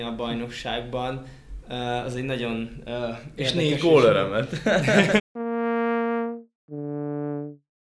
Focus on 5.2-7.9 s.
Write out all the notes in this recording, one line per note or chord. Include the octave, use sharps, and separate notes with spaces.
A#3
D3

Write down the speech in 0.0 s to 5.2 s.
a bajnokságban, az egy nagyon És négy gól örömet.